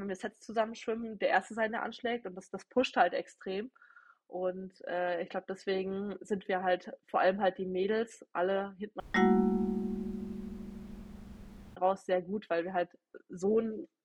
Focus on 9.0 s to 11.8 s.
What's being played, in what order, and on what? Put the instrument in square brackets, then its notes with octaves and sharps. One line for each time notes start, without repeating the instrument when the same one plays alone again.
[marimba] G3 A3 A#3 E4 F#4 F#5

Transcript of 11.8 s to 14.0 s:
raus sehr gut, weil wir halt so ein